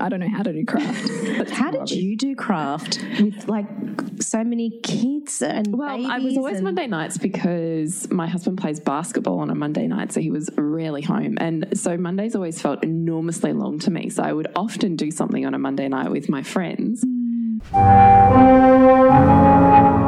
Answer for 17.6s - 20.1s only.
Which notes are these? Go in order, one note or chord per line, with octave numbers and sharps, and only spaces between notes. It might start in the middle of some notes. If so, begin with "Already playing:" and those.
A#1 G2 G5
C4
F2 A2 C#3 G#5